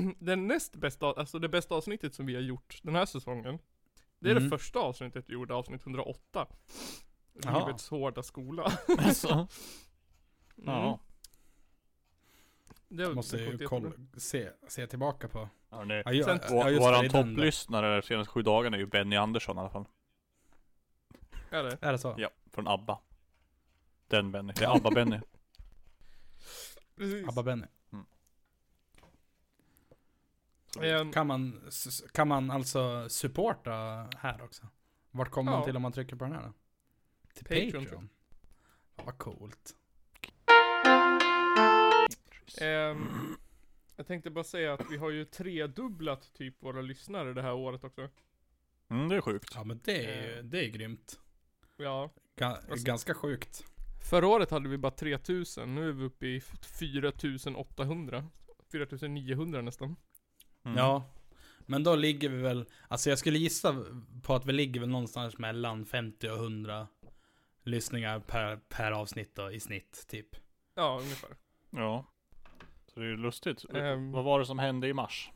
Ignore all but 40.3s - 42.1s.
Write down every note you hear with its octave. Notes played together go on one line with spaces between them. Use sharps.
F4 A#4
C4 F4
F4
A3 A4
A#4